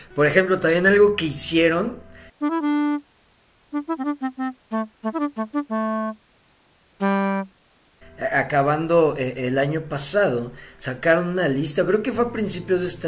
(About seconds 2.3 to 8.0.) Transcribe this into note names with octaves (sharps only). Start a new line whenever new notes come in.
D4
E4
D4
D4
E4
C4
D4
C4
C4
A3
A3
E4
D4
A3
D4
A3
G3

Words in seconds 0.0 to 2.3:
Por ejemplo, también algo que hicieron,